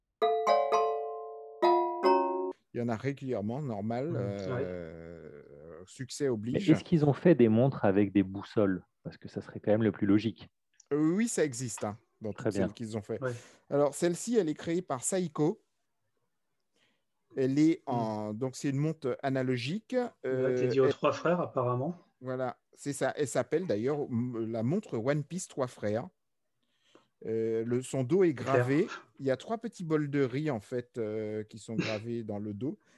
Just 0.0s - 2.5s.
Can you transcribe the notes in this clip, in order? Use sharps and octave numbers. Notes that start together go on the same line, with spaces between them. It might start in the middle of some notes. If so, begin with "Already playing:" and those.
A4 F5
C#5 D5 F5 F#5 G#5 C6
A4 F5 A5 C6
F4 D#5 F5 F#5 A5
C#4 F#4 C#5 A#5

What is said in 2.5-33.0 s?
Il y en a régulièrement, normal. Mmh, euh, succès oblige. Est-ce qu'ils ont fait des montres avec des boussoles? Parce que ça serait quand même le plus logique. Euh, oui, ça existe hein, dans toutes celles qu'ils ont fait. Alors, celle-ci, elle est créée par Saiko. Elle est mmh. en. Donc, c'est une montre analogique. Euh, qui est dit aux trois frères, apparemment. Voilà, c'est ça. Elle s'appelle d'ailleurs la montre One Piece Trois Frères. Euh, le, son dos est gravé. Il y a trois petits bols de riz en fait euh, qui sont gravés dans le dos.